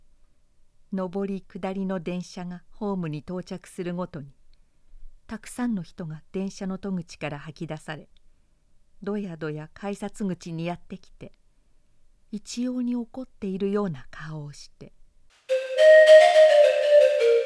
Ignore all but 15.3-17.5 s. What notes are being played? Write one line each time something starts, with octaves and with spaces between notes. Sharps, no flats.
C5
D#5
D#5
F5
D#5
D5
C5
D5
C5
A#4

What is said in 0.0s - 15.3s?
上り下りの電車がホームに到着するごとにたくさんの人が電車の戸口から吐き出されどやどや改札口にやってきて一様に怒っているような顔をして